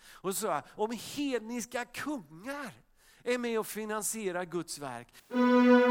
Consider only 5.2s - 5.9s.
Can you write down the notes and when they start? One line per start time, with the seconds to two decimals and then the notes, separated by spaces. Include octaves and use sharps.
5.32 B3 B4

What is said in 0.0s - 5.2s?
Och så sa jag, om hedniska kungar är med och finansierar Guds verk.